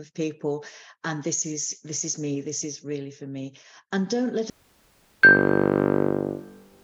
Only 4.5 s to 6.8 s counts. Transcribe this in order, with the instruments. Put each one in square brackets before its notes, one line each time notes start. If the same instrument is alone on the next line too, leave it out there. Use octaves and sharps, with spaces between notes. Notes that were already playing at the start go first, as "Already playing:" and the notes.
[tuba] G1 [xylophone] G6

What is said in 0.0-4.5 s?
of people, and this is this is me. This is really for me. And don't let